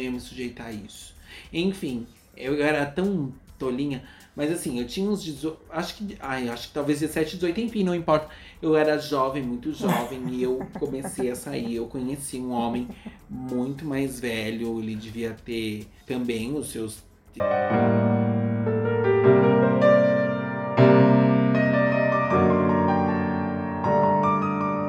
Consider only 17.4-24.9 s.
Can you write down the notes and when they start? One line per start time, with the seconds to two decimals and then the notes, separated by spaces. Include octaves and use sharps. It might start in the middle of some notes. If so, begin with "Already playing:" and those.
Already playing: G2 C5 D5 D#5
17.51 F#5
17.70 A2 G3 A#3 F#5
18.66 A4
18.85 A#4
19.04 G4
19.24 C3 G3 A#3 G4
19.43 A#4
19.63 C5
19.82 D5
20.77 C3 G3 A#3
21.55 D#5
21.73 D5
21.92 D#5
22.12 D6
22.30 F#2 D3 F#3 A#3 D6
22.50 C6
22.69 A#5
22.88 G5
23.08 A5
23.84 G2 D3 A3 A#5
24.03 A#5
24.23 D6
24.42 D#6
24.61 D6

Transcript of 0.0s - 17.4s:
ia me sujeitar a isso. Enfim, eu era tão tolinha. Mas assim, eu tinha uns 18. Acho que. Ai, acho que talvez 17, 18, enfim, não importa. Eu era jovem, muito jovem, e eu comecei a sair. Eu conheci um homem muito mais velho. Ele devia ter também os seus